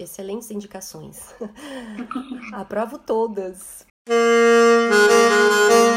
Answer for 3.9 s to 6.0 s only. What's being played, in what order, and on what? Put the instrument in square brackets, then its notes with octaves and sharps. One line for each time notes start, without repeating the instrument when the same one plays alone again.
[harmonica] A#3
G#3
A#3
G#3
G#3
A#3